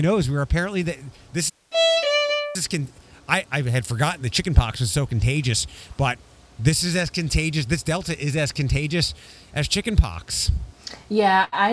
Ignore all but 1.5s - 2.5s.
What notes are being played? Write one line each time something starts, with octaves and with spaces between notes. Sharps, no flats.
E5
D5